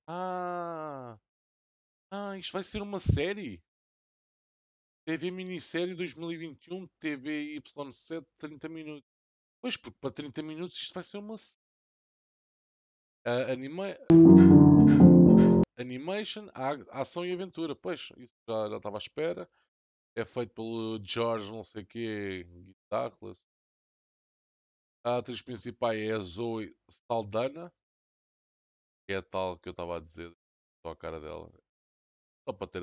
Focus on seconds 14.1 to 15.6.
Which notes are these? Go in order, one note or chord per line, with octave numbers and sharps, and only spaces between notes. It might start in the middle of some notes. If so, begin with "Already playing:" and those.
Already playing: E3
F#2
D3
F1
F2
F1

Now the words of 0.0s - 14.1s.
Ah! Ah, isto vai ser uma série? TV minissérie 2021, TV Y7, 30 minutos. Pois, porque para 30 minutos isto vai ser uma série. Ah, anima